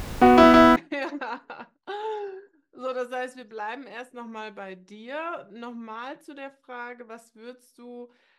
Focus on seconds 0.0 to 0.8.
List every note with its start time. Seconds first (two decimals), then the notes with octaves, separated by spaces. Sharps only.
0.21 B3 F#4
0.38 E4
0.43 B3
0.54 E4